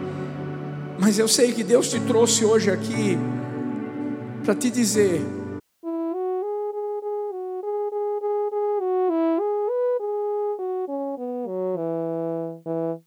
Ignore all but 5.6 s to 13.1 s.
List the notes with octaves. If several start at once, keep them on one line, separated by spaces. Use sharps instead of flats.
E4
F#4
G#4
G#4
G#4
F#4
G#4
G#4
G#4
G#4
F#4
E4
G#4
B4
G#4
F#4
C#4
B3
F#3
E3
E3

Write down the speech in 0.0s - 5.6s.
Mas eu sei que Deus te trouxe hoje aqui para te dizer